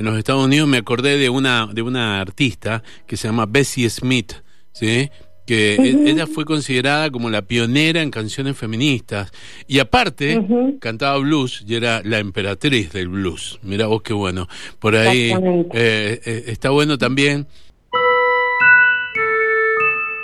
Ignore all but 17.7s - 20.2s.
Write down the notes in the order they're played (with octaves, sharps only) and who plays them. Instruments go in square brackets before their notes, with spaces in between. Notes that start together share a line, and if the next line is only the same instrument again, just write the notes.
[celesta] B4 E6 [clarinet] B5
[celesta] F#6 E7
[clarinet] A4 [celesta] C#7
[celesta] D#6 E7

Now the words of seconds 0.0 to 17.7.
los Estados Unidos me acordé de una de una artista que se llama Bessie Smith, ¿sí? Que e-, ella fue considerada como la pionera en canciones feministas y aparte cantaba blues y era la emperatriz del blues. Mira vos qué bueno. Por ahí eh, eh, está bueno también